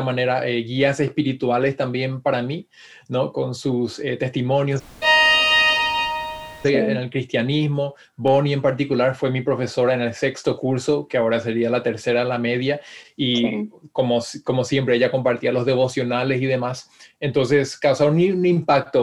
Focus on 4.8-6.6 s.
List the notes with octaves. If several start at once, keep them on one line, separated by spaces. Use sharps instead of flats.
D#5 A#5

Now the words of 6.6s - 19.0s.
en el cristianismo. Bonnie en particular fue mi profesora en el sexto curso, que ahora sería la tercera la media, y como, como siempre ella compartía los devocionales y demás. Entonces causaron un impacto